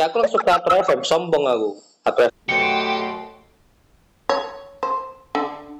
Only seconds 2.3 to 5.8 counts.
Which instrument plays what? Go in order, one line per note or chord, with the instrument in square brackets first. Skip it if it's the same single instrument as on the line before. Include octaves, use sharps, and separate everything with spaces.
[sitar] F#2 B2 C4 [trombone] A3 [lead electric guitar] G4 [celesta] C#7
[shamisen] C#5
C5
D3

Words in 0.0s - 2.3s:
aku langsung ke Hard Rock FM. Sombong aku. Hard Rock